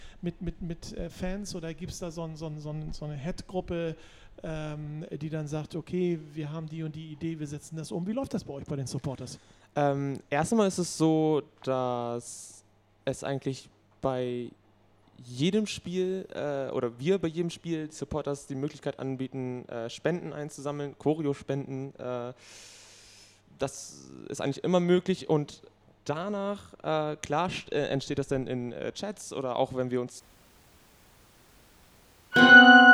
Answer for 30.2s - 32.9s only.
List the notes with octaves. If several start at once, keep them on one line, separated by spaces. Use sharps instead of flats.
B3 C4 F#6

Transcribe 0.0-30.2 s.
mit, mit, mit äh, Fans oder gibt es da so, so, so, so eine Head-Gruppe? Ähm, die dann sagt, okay, wir haben die und die Idee, wir setzen das um. Wie läuft das bei euch bei den Supporters? Ähm, erst einmal ist es so, dass es eigentlich bei jedem Spiel äh, oder wir bei jedem Spiel Supporters die Möglichkeit anbieten, äh, Spenden einzusammeln, Choreo-Spenden. Äh, das ist eigentlich immer möglich und danach, äh, klar, äh, entsteht das dann in äh, Chats oder auch wenn wir uns